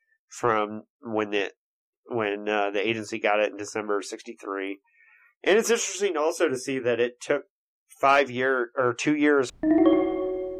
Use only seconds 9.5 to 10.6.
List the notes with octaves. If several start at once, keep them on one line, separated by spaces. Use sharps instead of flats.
D#4
E4
F#4
C#5
F#4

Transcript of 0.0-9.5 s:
from when the when uh, the agency got it in December of '63. And it's interesting also to see that it took five year or two years